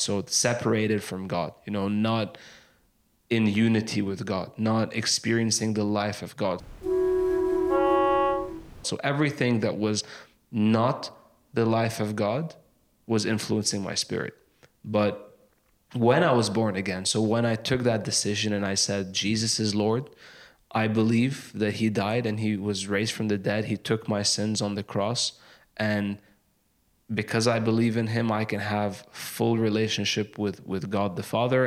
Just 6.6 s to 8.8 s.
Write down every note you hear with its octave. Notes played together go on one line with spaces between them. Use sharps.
E4 F#4
C#4